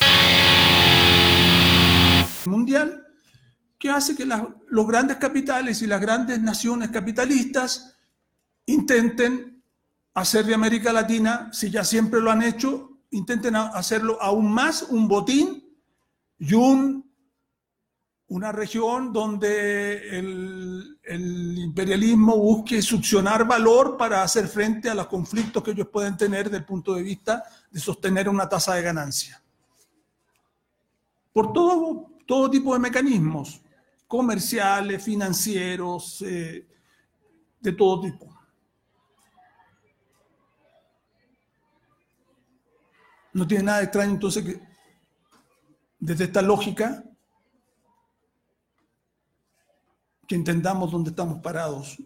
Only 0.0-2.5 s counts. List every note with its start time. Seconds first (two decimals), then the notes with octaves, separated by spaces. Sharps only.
0.02 F2 C#4